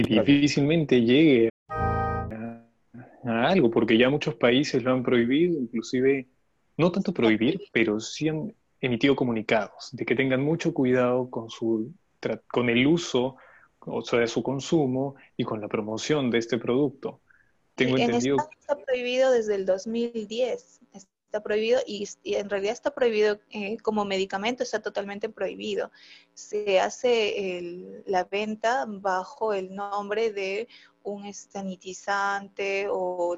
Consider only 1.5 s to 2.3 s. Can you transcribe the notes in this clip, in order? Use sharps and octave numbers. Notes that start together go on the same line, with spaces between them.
A1 E2 A#4 D#5 G5